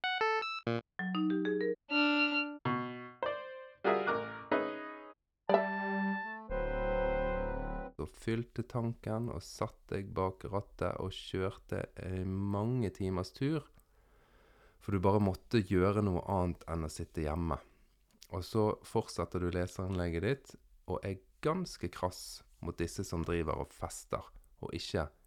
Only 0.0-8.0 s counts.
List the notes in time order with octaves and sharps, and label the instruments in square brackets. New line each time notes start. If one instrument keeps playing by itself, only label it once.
[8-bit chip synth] F#5
A4
E6
A#2
[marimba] F#3
D#4
G4
G#4
A#4
[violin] D4 F6
[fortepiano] B2
C5 D5
G3 F4 F#4 G#4 A#4 E5
A1 A#4 D6 F#6
C#4 D#4 G#4 B4 D#5 E5
[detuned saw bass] G3 [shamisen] D5 E5 [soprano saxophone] A5
[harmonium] A3
[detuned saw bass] D1 [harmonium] F#3 C4 B4 [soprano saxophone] C5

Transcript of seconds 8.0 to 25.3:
og fylte tanken og satte deg bak rattet og kjørte mange timers tur. For du bare måtte gjøre noe annet enn å sitte hjemme. Og så fortsetter du leserinnlegget ditt og er ganske krass mot disse som driver og fester, og ikke